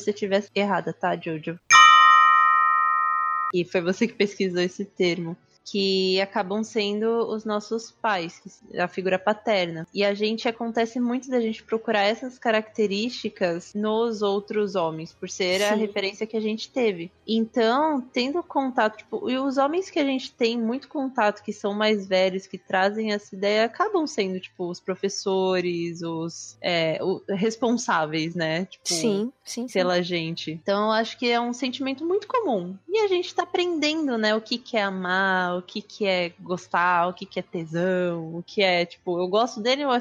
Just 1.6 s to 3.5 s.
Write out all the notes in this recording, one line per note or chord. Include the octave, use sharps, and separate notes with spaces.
C6 D#6 E6 A#6 D7